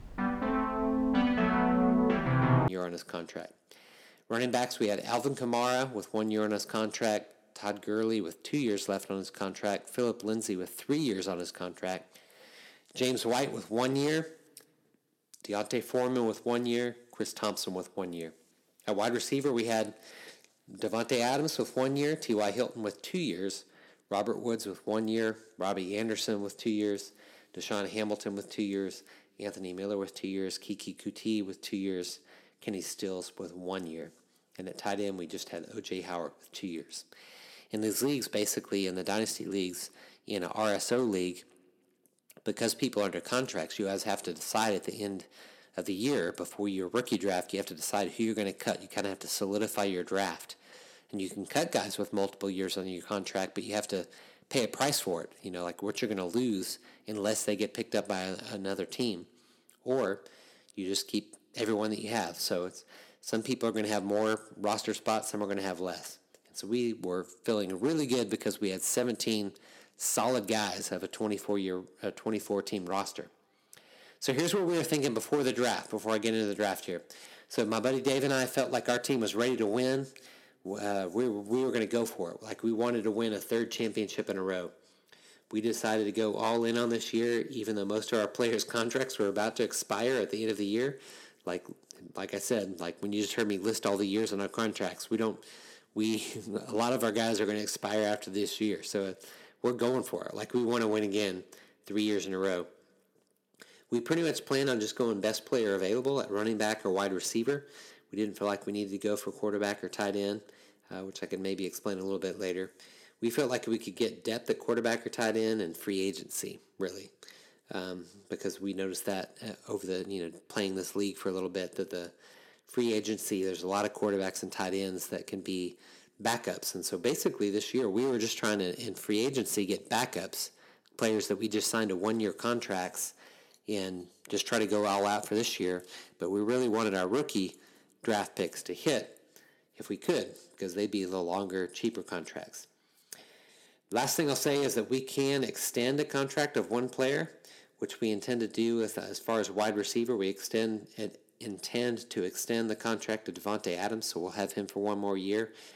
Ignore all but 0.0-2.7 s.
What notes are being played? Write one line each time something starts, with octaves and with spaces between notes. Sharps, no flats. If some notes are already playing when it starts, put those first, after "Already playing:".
G3 B3
A3 C4
G3 B3
B3
F#3 A3
E3 G3
C3 E3
B2 D#3